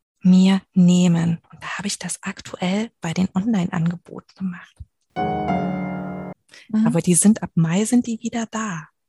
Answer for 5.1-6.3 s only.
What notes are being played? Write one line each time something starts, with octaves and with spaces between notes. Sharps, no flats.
F1 D#2 D#3 G#3 F#5
F#1 F#2 D3 F5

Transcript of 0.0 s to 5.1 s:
mir nehmen. Und da habe ich das aktuell bei den Online-Angeboten gemacht.